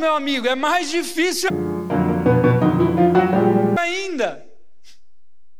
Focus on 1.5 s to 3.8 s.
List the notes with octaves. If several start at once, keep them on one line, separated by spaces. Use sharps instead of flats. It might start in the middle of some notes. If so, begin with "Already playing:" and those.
Already playing: F#2 D3 F3 G#3
F2 D3 F#3 A#3
A#3
B2 B3
B2 B3
F2 D3 D#3 F#3 D#4
E3 E4
F3 F4
F#3 F#4
A#2 F3 G3 G#3 G4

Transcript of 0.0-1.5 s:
meu amigo, é mais difícil